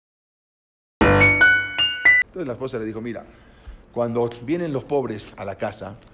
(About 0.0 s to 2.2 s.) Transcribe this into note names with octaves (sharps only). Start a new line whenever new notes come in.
G1
C#7
F#6
F7
B6